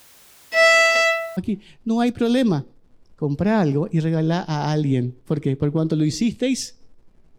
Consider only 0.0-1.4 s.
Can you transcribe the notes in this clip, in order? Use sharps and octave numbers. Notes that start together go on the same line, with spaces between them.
E5